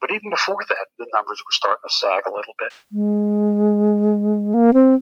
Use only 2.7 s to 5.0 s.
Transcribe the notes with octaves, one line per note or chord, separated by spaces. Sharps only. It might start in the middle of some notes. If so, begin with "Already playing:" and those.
G#3
A#3
C4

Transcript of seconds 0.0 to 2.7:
But even before that, the numbers were starting to sag a little bit.